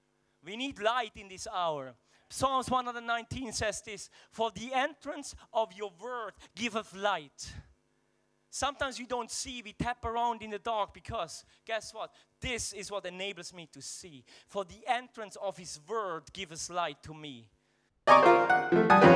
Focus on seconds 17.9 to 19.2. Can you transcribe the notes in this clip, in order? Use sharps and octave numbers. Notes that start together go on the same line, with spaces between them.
D5 D#5 G#5 A#5 C#6 D6
F4 A#4 C5
F#5
F3 A3
G3 F#5 G#5 A5 D#6
F2 C#4 F4 G4 B4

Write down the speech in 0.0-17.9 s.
We need light in this hour. Psalms 119 says this For the entrance of your word giveth light. Sometimes we don't see, we tap around in the dark because, guess what? This is what enables me to see. For the entrance of his word gives light to me.